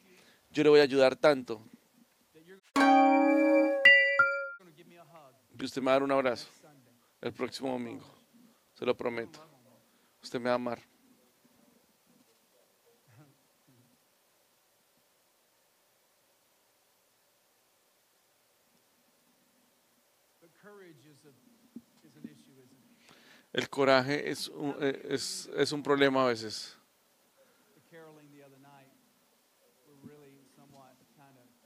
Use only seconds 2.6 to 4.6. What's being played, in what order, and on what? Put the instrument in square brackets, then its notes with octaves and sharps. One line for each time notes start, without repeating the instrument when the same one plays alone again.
[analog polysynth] C#4 D#4 D7 [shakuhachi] C#5 [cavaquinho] G5 C#6
[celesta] B6 F7 [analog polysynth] D7
[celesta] F6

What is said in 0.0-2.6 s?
Yo le voy a ayudar tanto